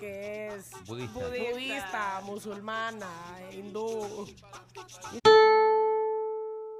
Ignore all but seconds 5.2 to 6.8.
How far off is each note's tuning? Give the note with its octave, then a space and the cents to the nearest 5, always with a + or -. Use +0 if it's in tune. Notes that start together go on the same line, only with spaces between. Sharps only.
A4 -10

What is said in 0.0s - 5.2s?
que es Budista. budista, musulmana, hindú. Y